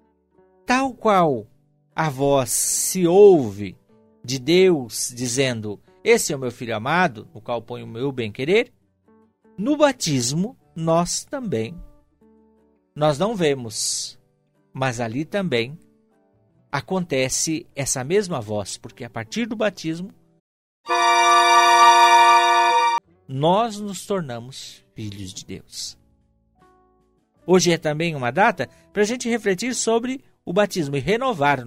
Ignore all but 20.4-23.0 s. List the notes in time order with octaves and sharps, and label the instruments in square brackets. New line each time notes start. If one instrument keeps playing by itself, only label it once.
[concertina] F4 B4 [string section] A#5 D6